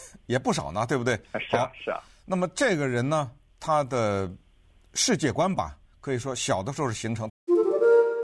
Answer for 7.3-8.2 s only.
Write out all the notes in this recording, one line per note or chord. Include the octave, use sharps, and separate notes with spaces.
F4
A4
G4
D5
A#4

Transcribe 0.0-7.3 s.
也不少呢，对不对？是啊，是啊。那么这个人呢，他的世界观吧，可以说小的时候是形成。